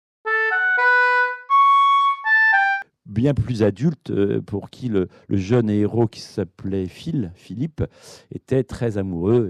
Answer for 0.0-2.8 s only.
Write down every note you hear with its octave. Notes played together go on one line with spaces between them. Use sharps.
A4
F#5
B4
C#6
A5
G5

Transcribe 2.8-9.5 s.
bien plus adulte, euh, pour qui le, jeune héros qui s'appelait Phil, Philippe, était très amoureux.